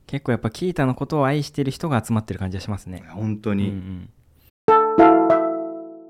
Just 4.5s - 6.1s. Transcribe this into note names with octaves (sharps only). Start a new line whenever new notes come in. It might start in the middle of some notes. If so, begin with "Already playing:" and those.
A4
E4 F#4 A4 E5 F5
E5